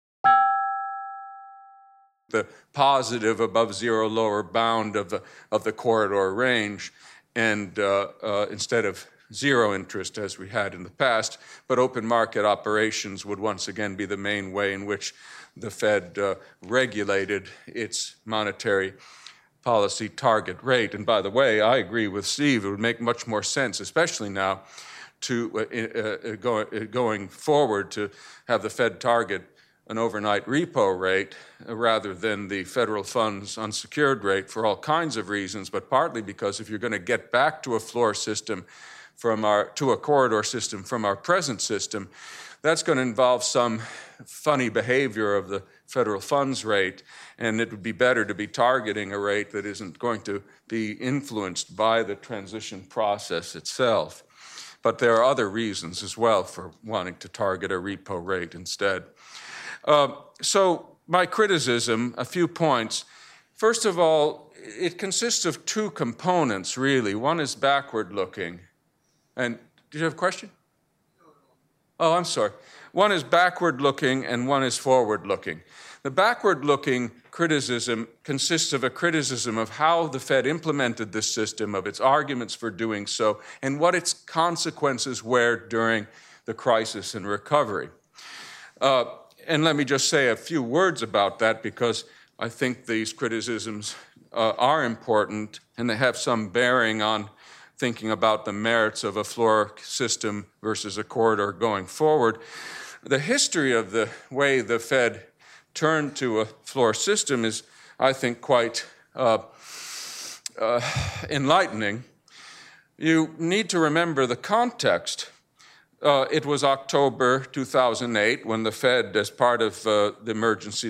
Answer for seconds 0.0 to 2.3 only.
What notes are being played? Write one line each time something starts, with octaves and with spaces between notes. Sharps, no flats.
G5 E6 G#6